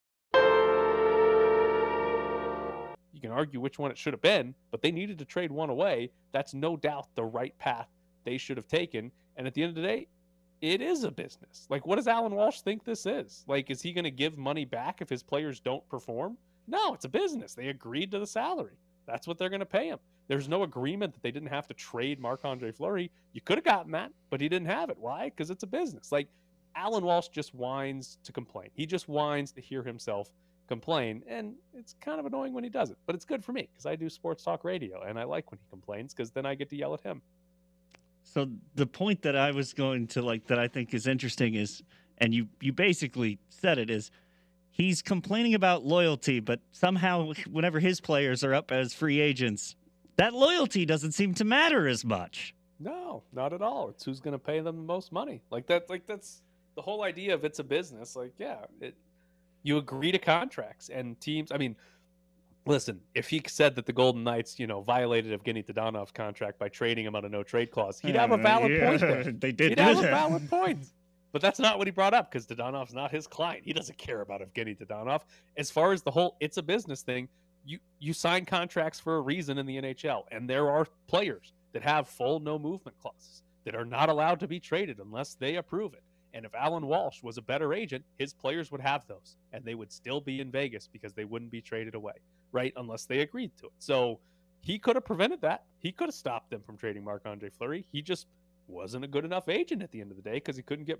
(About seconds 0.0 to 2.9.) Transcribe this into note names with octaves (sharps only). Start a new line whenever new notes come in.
D2 F3 G4 A4 A#4 C5